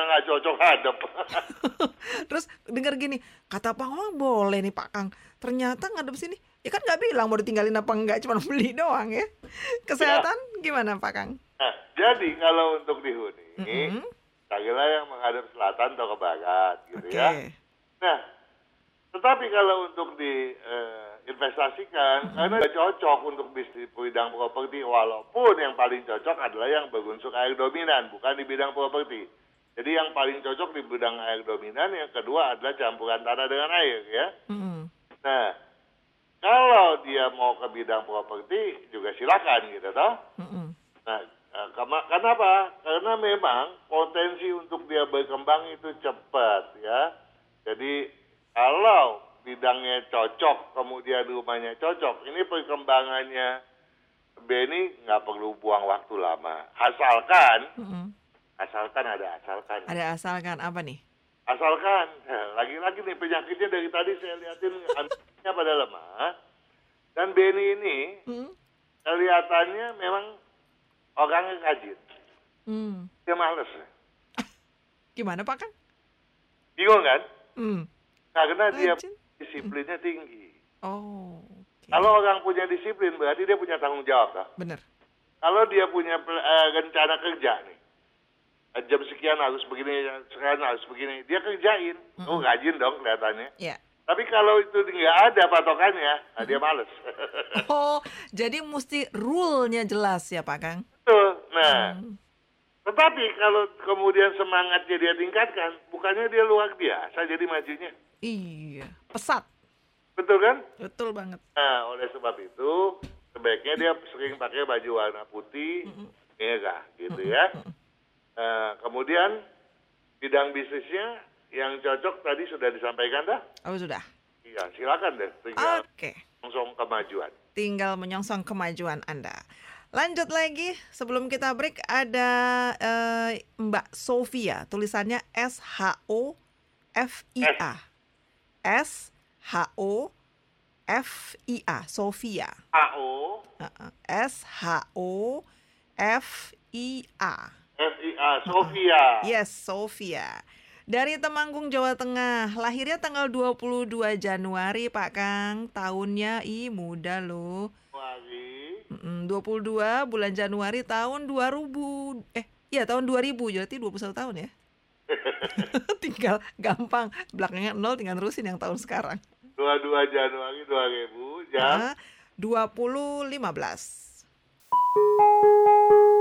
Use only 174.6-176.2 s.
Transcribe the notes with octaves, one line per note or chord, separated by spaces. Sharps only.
B5
G#4
G#5
G#4
G#5
G#4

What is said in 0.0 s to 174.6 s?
nggak cocok hadap. Terus dengar gini, kata Pak Ngomong boleh nih Pak Kang. Ternyata ngadep sini, ya kan nggak bilang mau ditinggalin apa enggak, cuma beli doang ya. Kesehatan gimana Pak Kang? nah, jadi kalau untuk dihuni, Mm-mm. carilah yang menghadap selatan atau ke barat, gitu Oke. ya. Nah, tetapi kalau untuk diinvestasikan, karena nggak cocok untuk bisnis bidang properti, walaupun yang paling cocok adalah yang berunsur air dominan, bukan di bidang properti. Jadi yang paling cocok di bidang air dominan, yang kedua adalah campuran tanah dengan air, ya. Mm-mm. Nah, kalau dia mau ke bidang properti juga silakan, gitu, toh. Mm-mm. Nah, eh, kenapa? Karena memang potensi untuk dia berkembang itu cepat ya. Jadi kalau bidangnya cocok, kemudian rumahnya cocok, ini perkembangannya Benny nggak perlu buang waktu lama. Asalkan, Mm-mm. asalkan ada asalkan. Ada asalkan apa nih? Asalkan, lagi-lagi nih penyakitnya dari tadi saya liatin anaknya pada lemah. Dan Benny ini Mm. kelihatannya memang orangnya rajin. Mm. Dia males. Gimana Pak Kang? Bingung kan? Hmm. Karena dia disiplinnya tinggi. Oh. oke. Kalau orang punya disiplin berarti dia punya tanggung jawab. Kak. Bener. Kalau dia punya eh, rencana kerja nih, eh, jam sekian harus begini, jam sekian harus begini, dia kerjain. Oh rajin dong kelihatannya. Ya. Tapi kalau itu nggak ada patokannya, nah dia males. Oh, jadi mesti rule-nya jelas ya Pak Kang? Betul. Nah, tetapi kalau kemudian semangatnya dia tingkatkan, bukannya dia luar biasa jadi majunya. Iya. Pesat. Betul kan? Betul banget. Nah, oleh sebab itu sebaiknya dia sering pakai baju warna putih, merah, gitu ya. Nah, kemudian bidang bisnisnya yang cocok tadi sudah disampaikan dah. Oh, sudah. Iya, silakan deh, tinggal Oke. langsung kemajuan. Tinggal menyongsong kemajuan Anda. Lanjut lagi, sebelum kita break ada eh, Mbak Sofia, tulisannya S H O F I A. S H O F I A, Sofia. AO, Heeh. S H O F I A. FIA, Sofia. Yes, Sofia. Dari Temanggung, Jawa Tengah. Lahirnya tanggal 22 Januari, Pak Kang. Tahunnya ih muda loh. Mm, 22 bulan Januari tahun 2000. Eh, iya tahun 2000. Berarti 21 tahun ya. tinggal gampang. Belakangnya 0 tinggal terusin yang tahun sekarang. 22 Januari 2000 jam Nah, 2015.